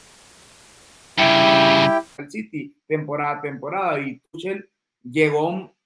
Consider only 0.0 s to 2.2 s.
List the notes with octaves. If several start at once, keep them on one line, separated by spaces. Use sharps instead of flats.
G2 C#3 E4 G4 G5